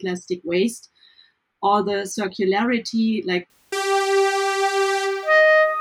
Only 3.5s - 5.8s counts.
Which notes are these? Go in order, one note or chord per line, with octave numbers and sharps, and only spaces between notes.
G4
D#5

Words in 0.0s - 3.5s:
plastic waste, all the circularity, like